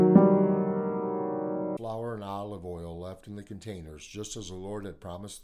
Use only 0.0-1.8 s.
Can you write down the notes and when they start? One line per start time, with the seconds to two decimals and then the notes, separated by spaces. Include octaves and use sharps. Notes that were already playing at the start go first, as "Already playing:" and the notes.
Already playing: D#3 F#3
0.15 G3